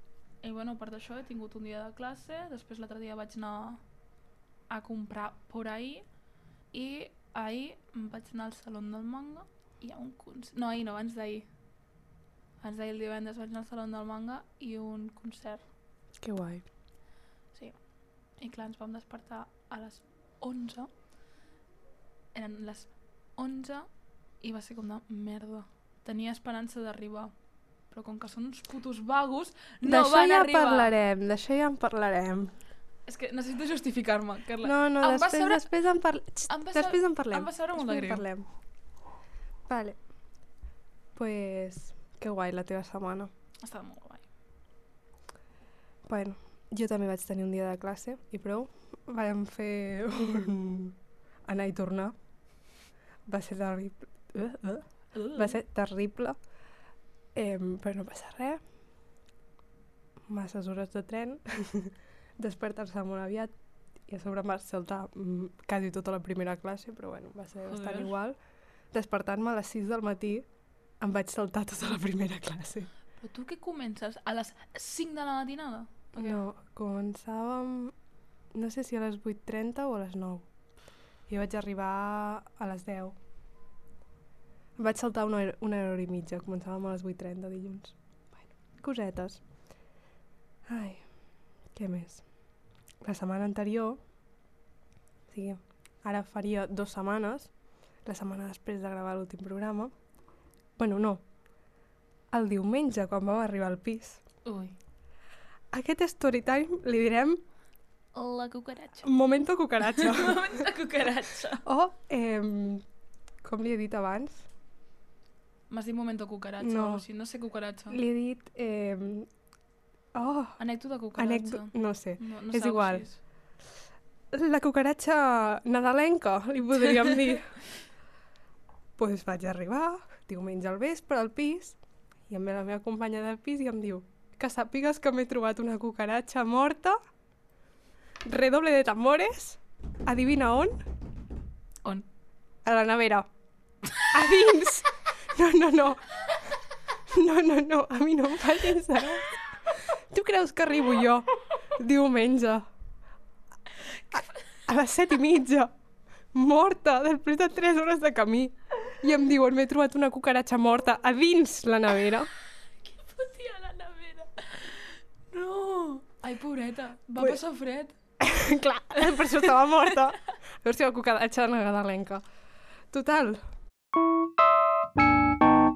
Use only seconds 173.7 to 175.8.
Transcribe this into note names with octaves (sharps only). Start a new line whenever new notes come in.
E4 C#6
D5 E5 C6 D#6 E6
G#1 D#2 D4 G#5 E6 C#7
G#1 B3 D#4 G5 A5 C#6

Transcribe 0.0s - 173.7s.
I bueno, a part d'això he tingut un dia de classe, després l'altre dia vaig anar a comprar por ahí i ahir em vaig anar al Saló del Manga i hi ha un concert... No, ahir no, abans d'ahir. Abans d'ahir el divendres vaig anar al Saló del Manga i un concert. Que guai. I clar, ens vam despertar a les 11. Eren les 11 i va ser com de merda. Tenia esperança d'arribar. Però com que són uns putos vagos, no van ja arribar. parlarem, d'això ja en parlarem. És que necessito justificar-me, Carla. No, no, Em després, saber- després, en parl... em va saber- després en parlem. em va saber molt de greu. Parlem. Vale. Pues, que guai la teva setmana. Estava molt guai. Bueno, jo també vaig tenir un dia de classe i prou. Vam fer un... anar i tornar. Va ser terrible. Uh, uh. Va ser terrible. Eh, però no passa res. Masses hores de tren. Despertar-se molt aviat. I a sobre em va saltar mm, quasi tota la primera classe, però bueno, va ser bastant Joder. igual. Despertant-me a les 6 del matí em vaig saltar tota la primera classe. Però tu què comences? A les 5 de la matinada? Perquè- No, començàvem, no sé si a les 8.30 o a les 9. I vaig arribar a les 10. Em vaig saltar una, una hora i mitja, començàvem a les 8.30 dilluns. Bueno, cosetes. Ai, què més? la setmana anterior, o sigui, ara faria dues setmanes, la setmana després de gravar l'últim programa, bueno, no, el diumenge, quan vam arribar al pis. Ui. Aquest story time li direm La cucaratxa. momento cucaratxa. Moment de cucaratxa. o, eh, com li he dit abans, M'has dit momento cucaratxa No. o cosa, no sé cucaratxa. li he dit... Eh, oh, Anècdota cucaratxa. anècdota, no sé. No, no És igual. així. La cucaratxa nadalenca, li podríem dir. pues vaig arribar diumenge al vespre al pis i em ve la meva companya del pis i em diu que sàpigues que m'he trobat una cucaratxa morta, redoble de tambores, adivina on? On? A la nevera. A dins! No, no, no. No, no, no, a mi no em facis res. Tu creus que arribo jo diumenge a, a les set i mitja, morta, després de 3 hores de camí, i em diuen m'he trobat una cucaratxa morta a dins la nevera? Què fotia a la nevera? No! Ai, pobreta, va Pues- passar fred. Clar, per això estava morta. Veus si la cucaratxa nadalenca. Total,